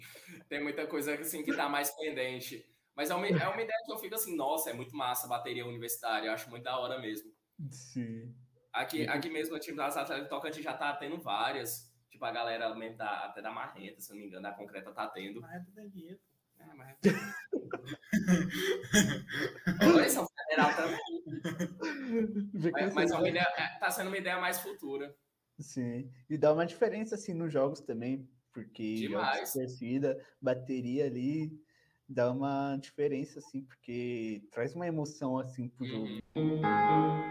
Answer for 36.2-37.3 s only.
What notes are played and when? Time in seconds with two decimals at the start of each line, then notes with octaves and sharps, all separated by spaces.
36.37 D#3
36.63 G#2 G#4
36.89 D#3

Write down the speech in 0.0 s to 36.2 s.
tem muita coisa assim que tá mais pendente. Mas é uma, é uma ideia que eu fico assim, nossa, é muito massa a bateria universitária, eu acho muito da hora mesmo. Sim. Aqui, aqui mesmo, o time das Atléticas Tocantins já tá tendo várias. Tipo, a galera mesmo tá, até da Marreta, se não me engano, a concreta tá tendo. Marreta tem dinheiro. É, mas... Eles são federal também. mas, mas uma ideia, é, tá sendo uma ideia mais futura. Sim. E dá uma diferença, assim, nos jogos também, porque Demais. torcida, bateria ali, dá uma diferença, assim, porque traz uma emoção, assim, pro jogo, uhum.